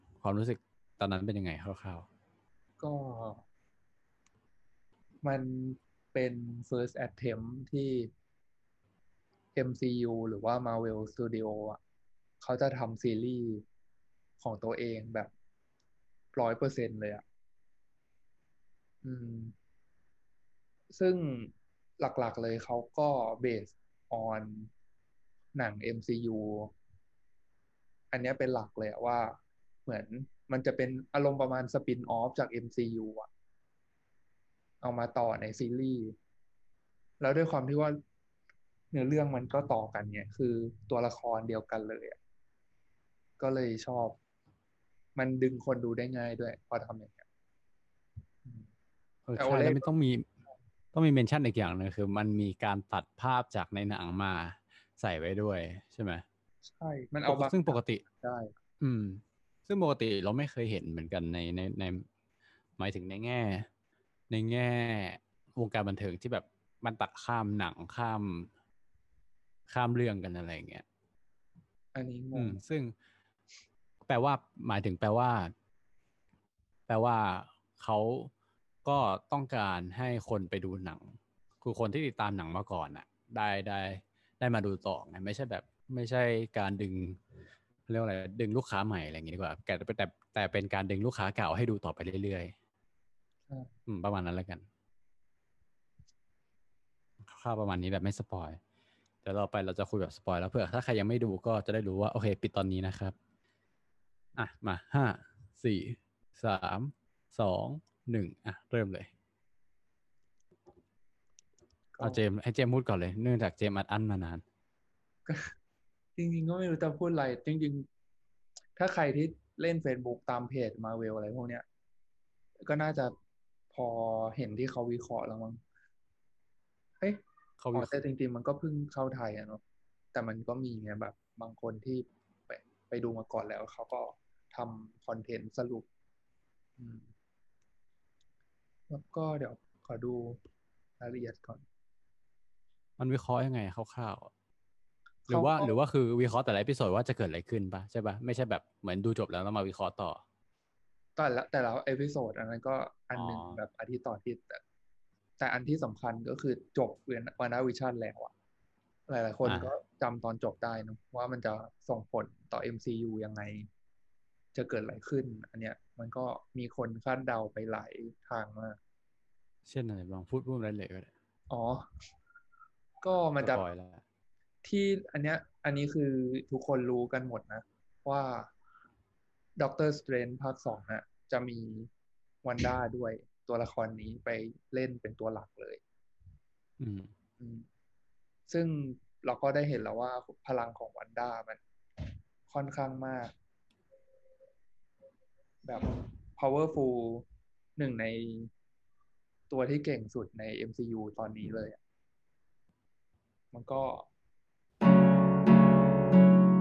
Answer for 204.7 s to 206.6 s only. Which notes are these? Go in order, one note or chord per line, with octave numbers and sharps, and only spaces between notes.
D2 C#3 F#3 C#4
D2 C#3 F#3 C#4
F#3 C#4 E4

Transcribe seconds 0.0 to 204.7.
ความรู้สึกตอนนั้นเป็นยังไงคร่าวก็มันเป็น first attempt ที่ MCU หรือว่า Marvel Studio อะ เขาจะทำซีรีส์ของตัวเองแบบร้อยเปอร์เซ็นเลยอะอืมซึ่งหลักๆเลยเขาก็ based on หนัง MCU อันนี้เป็นหลักเลยว่าเหมือน มันจะเป็นอารมณ์ประมาณสปินออฟจาก MCU อะ เอามาต่อในซีรีส์แล้วด้วยความที่ว่าเนื้อเรื่องมันก็ต่อกันเนี่ย คือตัวละครเดียวกันเลยอะก็เลยชอบมันดึงคนดูได้ง่ายด้วย พอทำอย่างเงี้ยอืมๆเออแต่ใช่โอเล่แล้วไม่ต้องมีต้องมีเมนชั่นอีกอย่างหนึงคือ มันมีการตัดภาพจากในหนังมาใส่ไว้ด้วยใช่ไหมใช่ มันเอาบางซึ่งปกติได้อืมซึ่งปกติเราไม่เคยเห็นเหมือนกันในในในหมายถึงในแง่ในแง่วงการบันเทิงที่แบบมันตัดข้ามหนังข้ามข้ามเรื่องกันอะไรอย่างเงี้ยอันนี้งอืงมซึ่งแปลว่าหมายถึงแปลว่าแปลว่าเขาก็ต้องการให้คนไปดูหนังคือคนที่ติดตามหนังมาก่อนน่ะได้ได้ได้มาดูต่อไงไม่ใช่แบบไม่ใช่การดึงเรียกว่าอะไรดึงลูกค้าใหม่อะไรอย่างงี้ดีกว่าแต่แต่แต่เป็นการดึงลูกค้าเก่าให้ดูต่อไปเรื่อยใช่ๆอืม ประมาณนั้นแล้วกันคร่าวๆประมาณนี้แบบไม่สปอย เดี๋ยวเราไปเราจะคุยแบบ spoil แล้วเผื่อถ้าใครยังไม่ดูก็จะได้รู้ว่าโอเค ปิดตอนนี้นะครับ อะ มาห้าสี่สามสองหนึ่งอะ เริ่มเลยก็เอาเจมส์ให้เจมส์พูดก่อนเลย เนื่องจากเจมส์อัดอั้นมานานจริงๆก็ไม่รู้จะพูดอะไร จริงๆ ถ้าใครที่ เล่น Facebook ตามเพจมาเวลอะไรพวกเนี้ย ก็น่าจะพอเห็นที่เขาวิเคราะห์แล้วมั้งเฮ้ยเขาอ๋วิอแต่จริงๆ มันก็เพิ่งเข้าไทยอะเนาะแต่มันก็มีไงแบบ บางคนที่ไปไปดูมาก่อนแล้วเขาก็ ทำ content สรุป อืมแล้วก็เดี๋ยวขอดูรายละเอียดก่อน มันวิเคราะห์ยังไงคร่าวๆหรือว่าเขาก็หรือว่าคือวิเคราะห์แต่ละ episode ว่าจะเกิดอะไรขึ้นปะใช่ปะไม่ใช่แบบเหมือนดูจบแล้วแล้วมาวิเคราะห์ต่อ แต่ละแต่ละ episode อันนั้นก็ อันหนึ่งอ๋อแบบอาทิตย์ต่ออาทิตย์แต่ แต่อันที่สำคัญก็คือจบ WandaVision แล้วอะ หลาย ๆ คนก็จำตอนจบได้เนอะว่ามันจะ ส่งผลต่อ MCU ยังไง จะเกิดอะไรขึ้น อันเนี้ยมันก็มีคนคาดเดาไปหลายทางมากเช่นอะไรลองพูดพูดรายละเอียดก็ได้อ๋อ ก็มันจะ spoil แล้ว ที่อันเนี้ย อันนี้คือทุกคนรู้กันหมดนะว่า Doctor Strange ภาคสองน่ะ จะมี วันด้าด้วยตัวละครนี้ไปเล่นเป็นตัวหลักเลยอืมอืมซึ่งเราก็ได้เห็นแล้วว่าพลังของวันด้ามันค่อนข้างมากแบบ powerful หนึ่งใน ตัวที่เก่งสุดใน MCU ตอนนี้เลยอะ มันก็